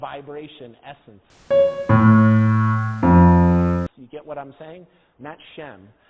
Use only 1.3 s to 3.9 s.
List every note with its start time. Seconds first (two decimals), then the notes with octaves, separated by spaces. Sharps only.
1.51 C#5
1.89 A2
3.03 F2